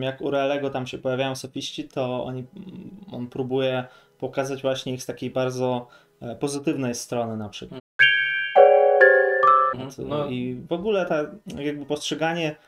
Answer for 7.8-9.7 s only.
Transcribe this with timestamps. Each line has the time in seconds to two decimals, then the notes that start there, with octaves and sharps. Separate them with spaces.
7.99 G6 G#6 C#7 D7 F7 G7
8.55 G#4 B4 C#5 D5 F#5 G5
9.00 G4 C5 G#6 A6
9.43 D6 E6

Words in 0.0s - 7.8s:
jak u tam się pojawiają sofiści, to oni, mm, on próbuje pokazać właśnie ich z takiej bardzo e, pozytywnej strony na przykład.